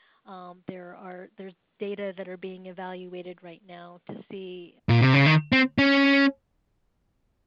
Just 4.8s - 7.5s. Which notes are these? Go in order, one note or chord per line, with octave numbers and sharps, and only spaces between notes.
A#2
C3
C#3
D#3
C4
C#4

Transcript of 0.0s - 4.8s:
Um, there are there's data that are being evaluated right now to see